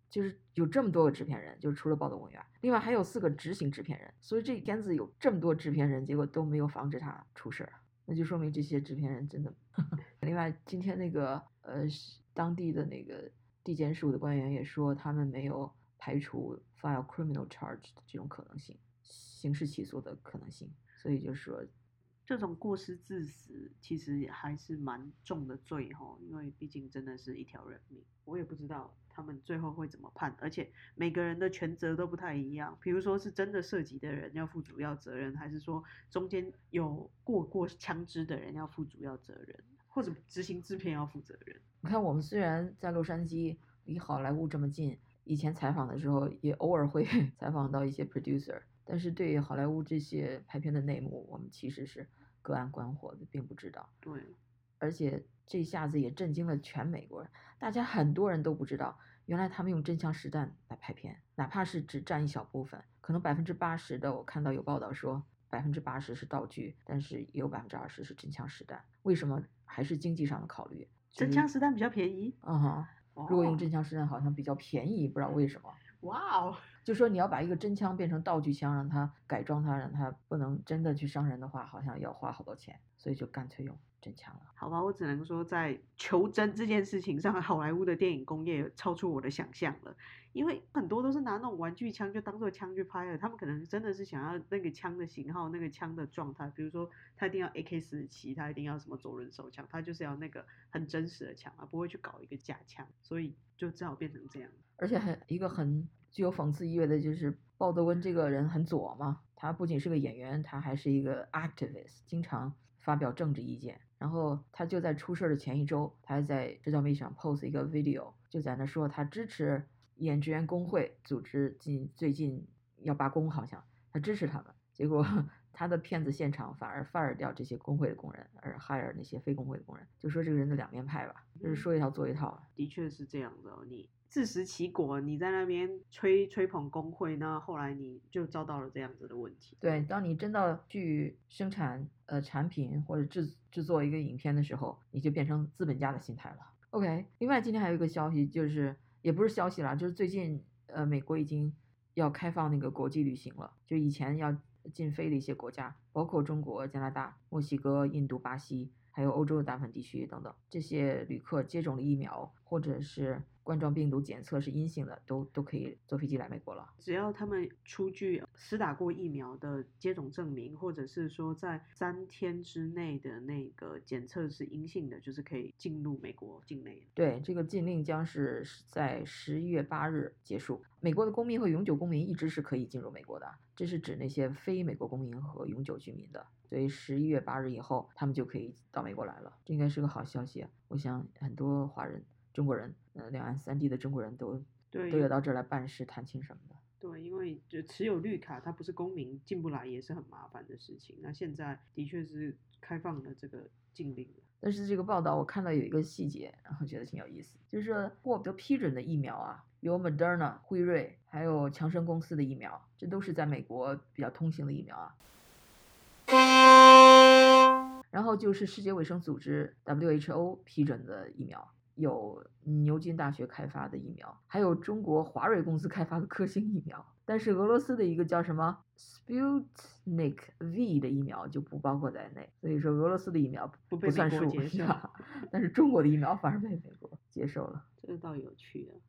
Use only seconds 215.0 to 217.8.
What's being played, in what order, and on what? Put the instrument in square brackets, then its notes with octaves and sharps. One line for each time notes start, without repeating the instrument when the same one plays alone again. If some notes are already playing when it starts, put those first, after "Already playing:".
[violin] C4 C5